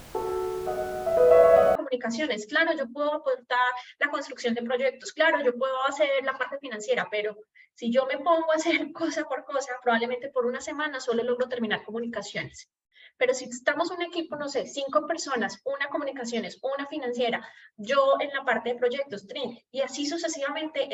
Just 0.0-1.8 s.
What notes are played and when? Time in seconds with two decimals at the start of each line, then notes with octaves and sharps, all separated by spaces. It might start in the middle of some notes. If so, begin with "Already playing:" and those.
0.15 F#4 A4
0.66 D#5 F#5
1.06 E5
1.17 B4 D#5
1.31 C#5 E5
1.43 C#5 E5
1.56 D#5 F#5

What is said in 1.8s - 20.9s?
comunicaciones, claro, yo puedo aportar la construcción de proyectos, claro, yo puedo hacer la parte financiera, pero si yo me pongo a hacer cosa por cosa, probablemente por una semana solo logro terminar comunicaciones. Pero si estamos un equipo, no sé, cinco personas, una comunicaciones, una financiera, yo en la parte de proyectos, Trin, y así sucesivamente,